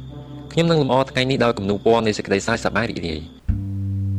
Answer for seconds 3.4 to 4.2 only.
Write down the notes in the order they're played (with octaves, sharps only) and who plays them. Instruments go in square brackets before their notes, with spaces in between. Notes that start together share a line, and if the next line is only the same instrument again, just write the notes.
[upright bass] G2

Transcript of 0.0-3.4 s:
ខ្ញុំនឹងលំអថ្ងៃនេះដោយគំនូពណ៌នៃសេចក្តីសើចសប្បាយរីករាយ